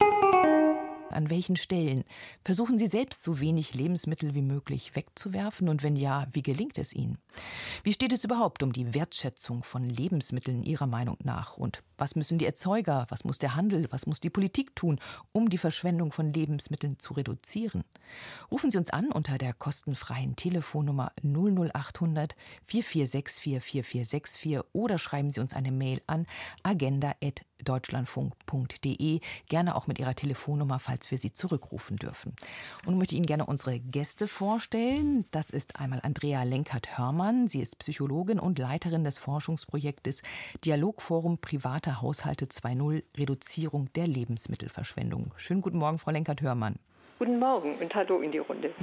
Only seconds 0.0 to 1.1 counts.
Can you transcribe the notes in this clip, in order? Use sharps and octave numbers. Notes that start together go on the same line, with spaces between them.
G#4
G#4
G4
F#4
D#4